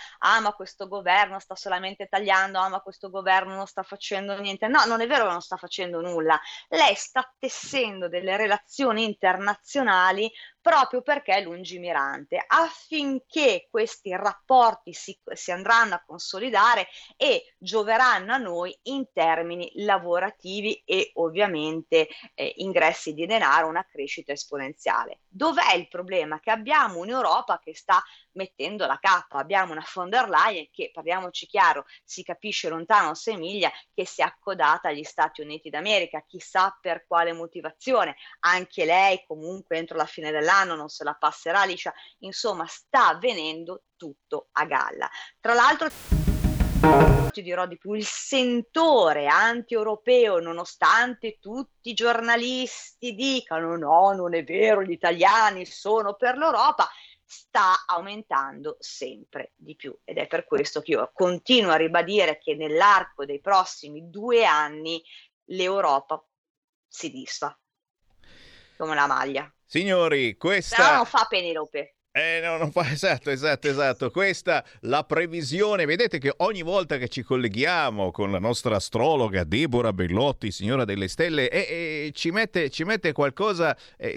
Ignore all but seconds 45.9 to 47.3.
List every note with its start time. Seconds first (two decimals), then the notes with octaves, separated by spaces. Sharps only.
46.12 D#3
46.28 D#3
46.44 D#3
46.60 D#3
46.75 C#3
46.83 D#3
46.92 C#3
47.00 D#3
47.08 C#3